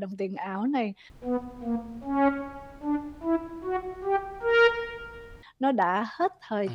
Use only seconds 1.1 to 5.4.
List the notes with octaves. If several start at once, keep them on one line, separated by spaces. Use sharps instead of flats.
B3
A#3
C#4
D4
E4
F#4
G4
A#4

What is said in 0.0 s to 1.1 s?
đồng tiền ảo này